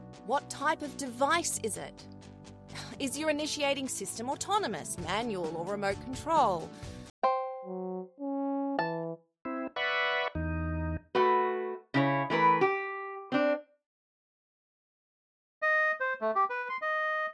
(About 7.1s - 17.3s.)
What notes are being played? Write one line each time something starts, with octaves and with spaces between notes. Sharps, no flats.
C5 G5
F#3
C#4
E3 A5
C4 E4
B4 D5 E5 F#5 B5 C#6
E2 D#4
A3 F#4 B4
C#3 E4 C#5
E3 A3 A#4 B4
G4
C4 D4
D#5
C5
A3
G4
B4
C6
D#5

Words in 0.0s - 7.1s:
What type of device is it? Is your initiating system autonomous, manual, or remote control?